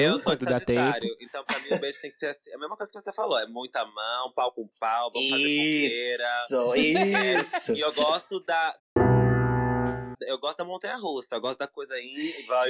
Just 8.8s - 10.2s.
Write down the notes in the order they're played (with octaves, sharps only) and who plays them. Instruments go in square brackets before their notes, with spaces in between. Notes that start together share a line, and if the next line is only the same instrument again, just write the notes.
[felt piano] C2 B2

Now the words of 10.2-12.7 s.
Eu gosto da montanha russa, eu gosto da coisa aí, vai.